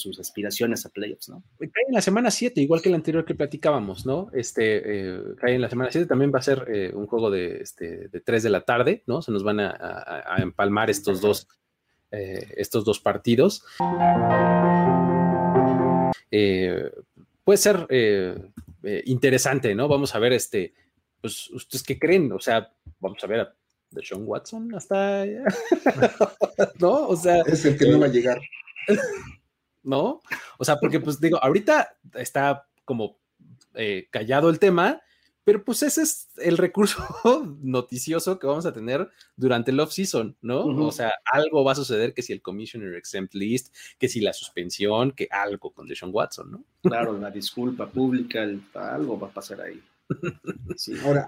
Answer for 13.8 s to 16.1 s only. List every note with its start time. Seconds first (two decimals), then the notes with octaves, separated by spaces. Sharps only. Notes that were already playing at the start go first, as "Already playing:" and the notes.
Already playing: F3 G5 A#5
13.92 F3
14.00 F5 G#5
14.15 A#2
14.30 C5 D#5
14.39 F3
14.62 F3
14.86 C3
15.08 F3
15.32 F3
15.55 C3
15.79 F3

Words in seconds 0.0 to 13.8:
sus aspiraciones a playoffs, ¿no? Cae en la semana 7, igual que el anterior que platicábamos, ¿no? Este, eh, cae en la semana 7, también va a ser eh, un juego de, este, de 3 de la tarde, ¿no? Se nos van a, empalmar estos dos, eh, estos dos partidos.